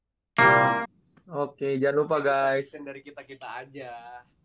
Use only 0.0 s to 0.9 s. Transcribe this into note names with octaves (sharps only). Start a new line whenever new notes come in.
C2 A#2 G3 A#3